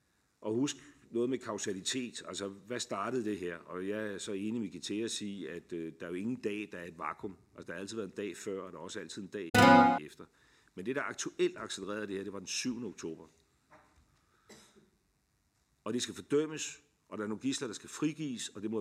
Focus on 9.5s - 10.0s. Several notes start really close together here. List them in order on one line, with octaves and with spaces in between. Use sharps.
B3 F3 C#4